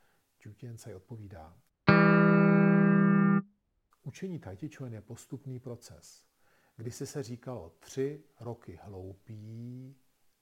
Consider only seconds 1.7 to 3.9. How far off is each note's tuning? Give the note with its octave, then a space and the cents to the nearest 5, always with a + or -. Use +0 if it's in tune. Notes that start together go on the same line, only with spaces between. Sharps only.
E3 +0 G3 +30